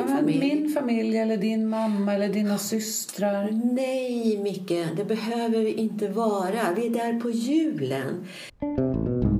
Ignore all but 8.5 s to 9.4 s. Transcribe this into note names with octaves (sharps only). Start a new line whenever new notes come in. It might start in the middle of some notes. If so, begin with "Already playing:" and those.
D4
C3
A1
B2
C2 G#2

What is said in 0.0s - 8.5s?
men familj? min familj eller din mamma eller dina systrar. Nej, Micke. Det behöver vi inte vara. Vi är där på julen.